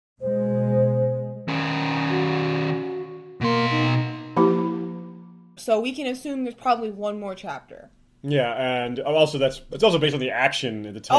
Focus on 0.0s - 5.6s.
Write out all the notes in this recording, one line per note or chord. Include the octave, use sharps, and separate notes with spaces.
B2 G#3 C5
D#3 C#4
F#4
B2 A#3 C6
D#4
F3 A#3 E4 G4